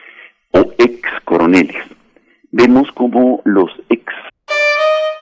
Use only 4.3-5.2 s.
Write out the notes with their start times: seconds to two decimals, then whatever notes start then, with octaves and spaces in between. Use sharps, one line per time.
4.49 D5
4.78 D#5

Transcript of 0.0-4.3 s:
o ex coroneles. Vemos como los ex